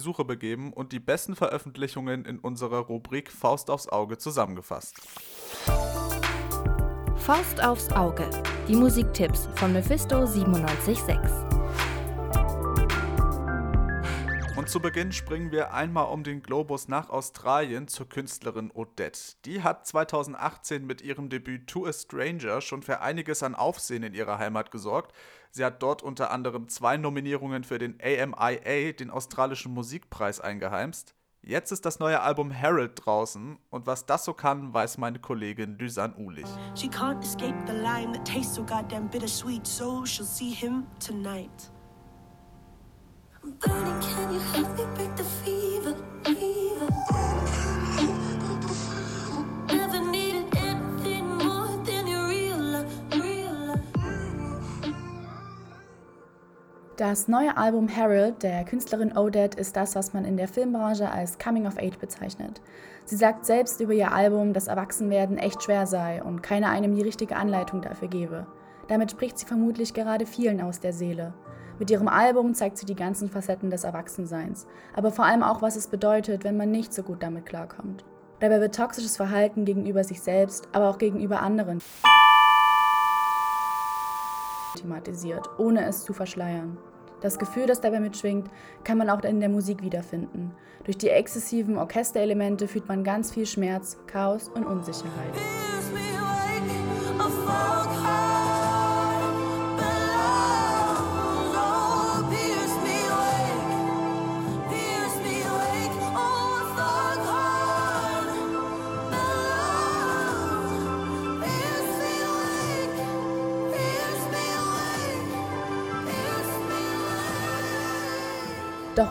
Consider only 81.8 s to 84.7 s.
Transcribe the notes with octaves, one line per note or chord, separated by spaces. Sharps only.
A5 B5 D6 A6 D7 F#7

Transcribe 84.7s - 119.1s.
thematisiert, ohne es zu verschleiern. Das Gefühl, das dabei mitschwingt, kann man auch in der Musik wiederfinden. Durch die exzessiven Orchesterelemente fühlt man ganz viel Schmerz, Chaos und Unsicherheit. Doch